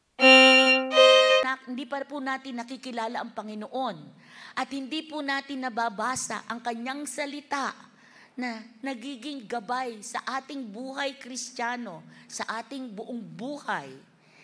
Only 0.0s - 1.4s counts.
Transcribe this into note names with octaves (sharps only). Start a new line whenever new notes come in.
C4 F6
C5 D#5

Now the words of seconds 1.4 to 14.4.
hindi pa po natin nakikilala ang Panginoon at hindi po natin nababasa ang kanyang salita na nagiging gabay sa ating buhay kristyano, sa ating buong buhay,